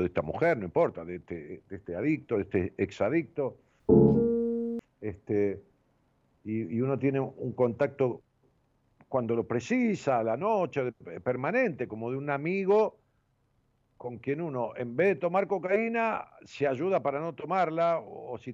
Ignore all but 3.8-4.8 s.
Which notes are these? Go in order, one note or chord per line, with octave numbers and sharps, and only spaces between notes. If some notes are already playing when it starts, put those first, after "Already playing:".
C#2 C#3 F3 A3 A4
A#3 A#4